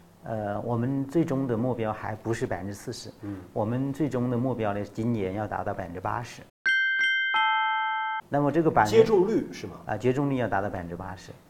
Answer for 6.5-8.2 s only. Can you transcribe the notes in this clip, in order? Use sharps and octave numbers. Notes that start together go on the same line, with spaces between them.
G6 C7 G7
G6 C7 G7
A5 E6 C7 G7